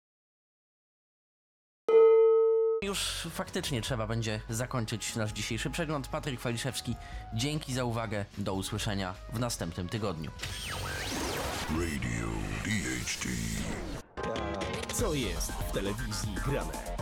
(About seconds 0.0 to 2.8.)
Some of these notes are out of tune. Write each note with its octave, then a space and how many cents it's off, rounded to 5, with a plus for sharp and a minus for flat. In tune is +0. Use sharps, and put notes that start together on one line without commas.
A4 +35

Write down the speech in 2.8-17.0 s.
już faktycznie trzeba będzie zakończyć nasz dzisiejszy przegląd. Patryk Waliszewski, dzięki za uwagę, do usłyszenia w następnym tygodniu. Radio DHT. Co jest w telewizji grane?